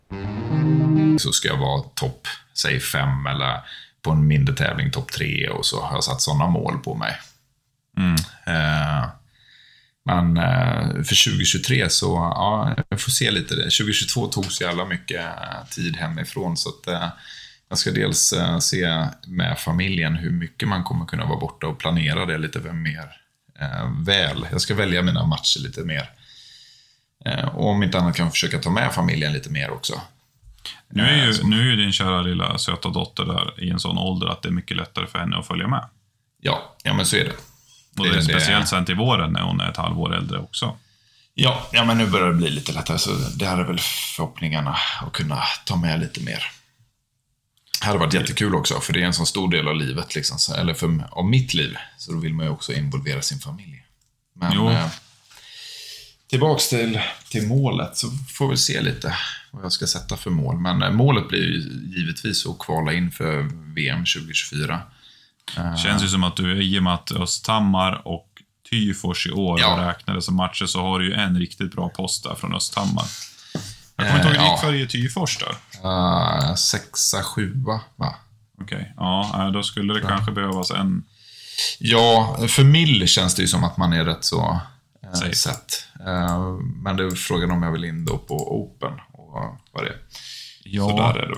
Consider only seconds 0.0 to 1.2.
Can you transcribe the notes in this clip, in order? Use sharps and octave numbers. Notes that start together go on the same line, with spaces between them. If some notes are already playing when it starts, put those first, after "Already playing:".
G2
G#2
A#2
C3 D#3
C3
D#4
G3